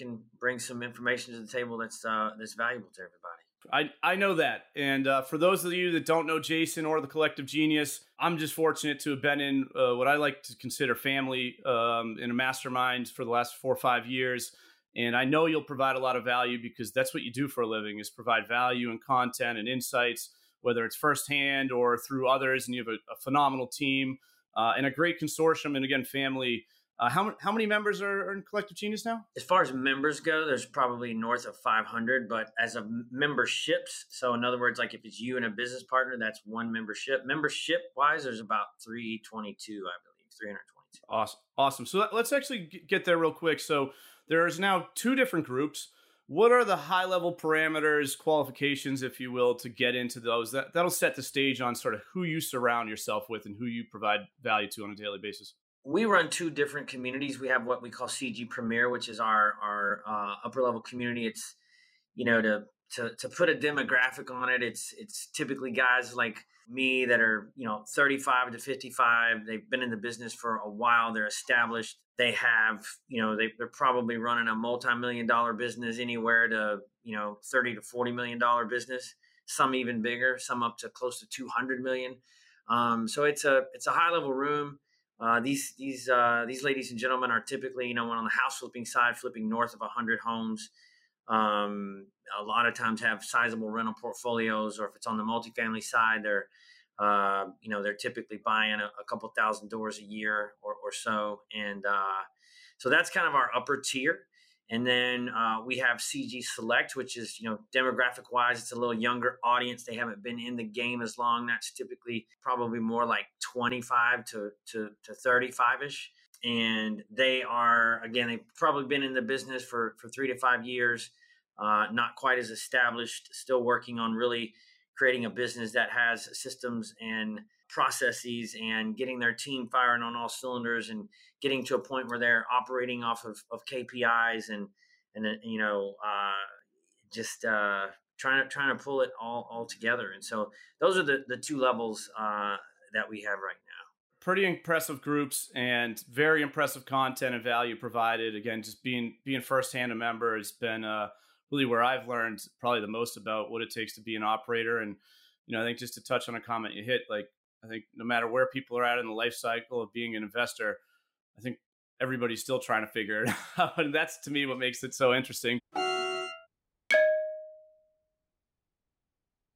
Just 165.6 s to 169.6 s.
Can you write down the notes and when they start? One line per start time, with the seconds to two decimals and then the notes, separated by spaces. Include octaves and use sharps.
165.76 F#4 E5 F#5 F6 C7
166.91 D#5 G#6 C#7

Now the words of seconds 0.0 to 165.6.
can bring some information to the table that's uh, that's valuable to everybody I, I know that. And uh, for those of you that don't know Jason or the Collective Genius, I'm just fortunate to have been in uh, what I like to consider family um, in a mastermind for the last four or five years. And I know you'll provide a lot of value because that's what you do for a living is provide value and content and insights, whether it's firsthand or through others. And you have a, a phenomenal team uh, and a great consortium. And again, family uh, how, how many members are, in Collective Genius now? As far as members go, there's probably north of 500. But as of memberships, so in other words, like if it's you and a business partner, that's one membership. Membership wise, there's about 322, I believe, 322. Awesome. Awesome. So let's actually get there real quick. So there's now two different groups. What are the high level parameters, qualifications, if you will, to get into those? That, that'll set the stage on sort of who you surround yourself with and who you provide value to on a daily basis we run two different communities. We have what we call CG Premier, which is our our uh, upper level community. It's you know to to to put a demographic on it. It's it's typically guys like me that are you know 35 to 55. They've been in the business for a while. They're established. They have you know they, they're probably running a multi million dollar business anywhere to you know 30 to 40 million dollar business. Some even bigger. Some up to close to 200 million. Um, so it's a it's a high level room uh, these these uh, these ladies and gentlemen are typically, you know, when on the house flipping side, flipping north of hundred homes. Um, a lot of times have sizable rental portfolios, or if it's on the multifamily side, they're uh, you know they're typically buying a, a, couple thousand doors a year or, or so, and uh, so that's kind of our upper tier. And then uh, we have CG Select, which is, you know, demographic wise, it's a little younger audience. They haven't been in the game as long. That's typically probably more like 25 to, to, to 35 ish. And they are, again, they've probably been in the business for, for three to five years, uh, not quite as established, still working on really creating a business that has systems and processes and getting their team firing on all cylinders and getting to a point where they're operating off of, of KPIs and and you know uh, just uh, trying to trying to pull it all all together. And so those are the the two levels uh, that we have right now. Pretty impressive groups and very impressive content and value provided. Again, just being being firsthand a member has been uh, really where I've learned probably the most about what it takes to be an operator and you know, I think just to touch on a comment you hit, like I think no matter where people are at in the life cycle of being an investor, I think everybody's still trying to figure it out. and that's to me what makes it so interesting.